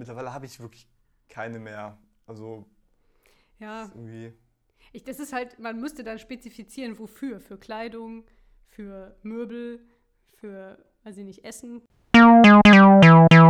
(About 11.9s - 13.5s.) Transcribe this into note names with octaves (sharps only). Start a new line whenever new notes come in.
A#3
G#3
G#3
G3
E3
E3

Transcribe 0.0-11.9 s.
Mittlerweile habe ich wirklich keine mehr. Also Ja, ist irgendwie. Ich, das ist halt, man müsste dann spezifizieren, wofür. Für Kleidung, für Möbel, für, weiß ich nicht, Essen.